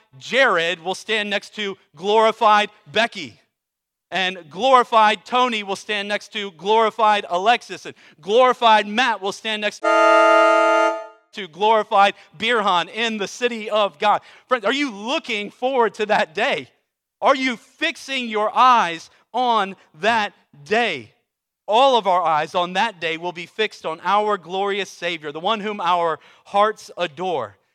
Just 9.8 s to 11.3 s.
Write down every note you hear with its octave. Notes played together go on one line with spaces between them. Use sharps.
E4 A4 D#5 F5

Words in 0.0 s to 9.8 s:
Jared will stand next to glorified Becky and glorified Tony will stand next to glorified Alexis, and glorified Matt will stand next